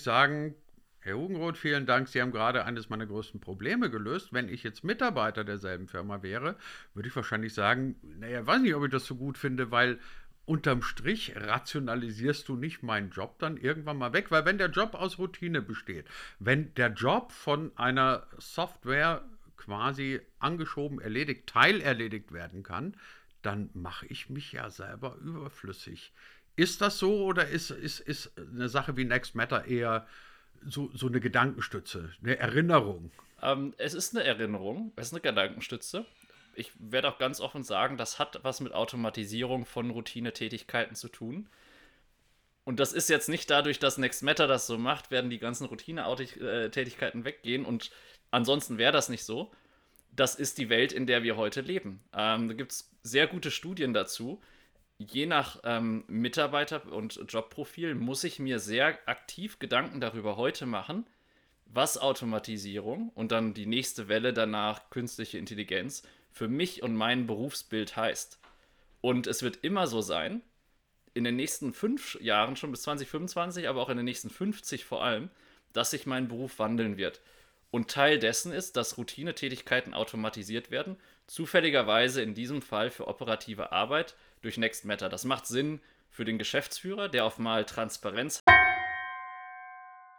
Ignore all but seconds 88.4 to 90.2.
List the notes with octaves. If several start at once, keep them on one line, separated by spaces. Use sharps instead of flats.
F#5 C6 G6 A6 A#6 C#7